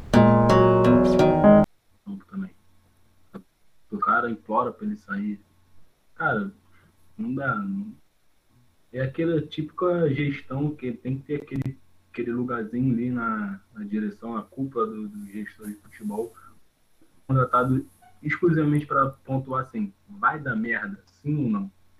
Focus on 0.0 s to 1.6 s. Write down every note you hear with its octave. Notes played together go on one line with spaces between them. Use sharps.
A#2 G#3
F#3
E2
D#3
G#3